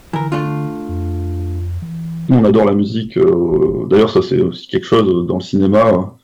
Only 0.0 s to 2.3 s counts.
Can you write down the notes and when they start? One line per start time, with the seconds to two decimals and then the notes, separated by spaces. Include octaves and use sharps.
0.13 D3 E3 A#4
0.32 A3 D4 F4
0.89 F2
1.82 E3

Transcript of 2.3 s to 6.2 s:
Nous, on adore la musique. D'ailleurs, ça, c'est aussi quelque chose dans le cinéma.